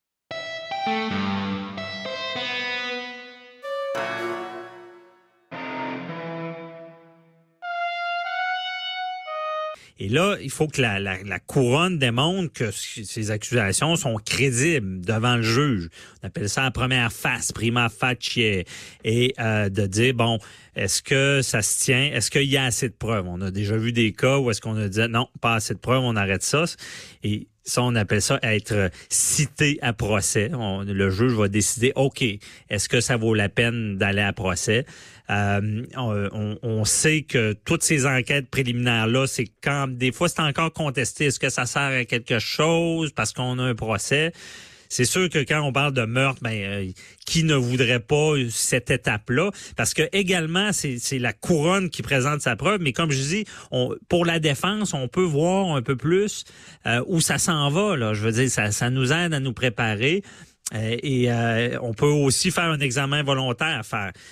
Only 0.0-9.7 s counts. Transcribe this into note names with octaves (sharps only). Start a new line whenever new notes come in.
E5
G5
A3
G2
E5
C5
B3
C#5 D5
A#2 F#3 E4 F#4 A4
F4
C3 F3 D4 D#4 A4 A#5
E3
F5
F#5
D#5